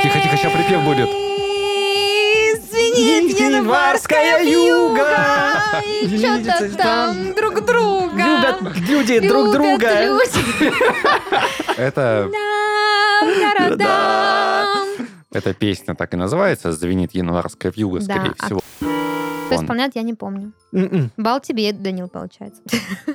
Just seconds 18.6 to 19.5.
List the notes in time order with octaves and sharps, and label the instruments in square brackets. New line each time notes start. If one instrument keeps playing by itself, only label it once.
[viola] E3 A#4 [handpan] D4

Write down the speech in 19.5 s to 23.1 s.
кто исполняет, я не помню. М-м. Бал тебе, Данил, получается.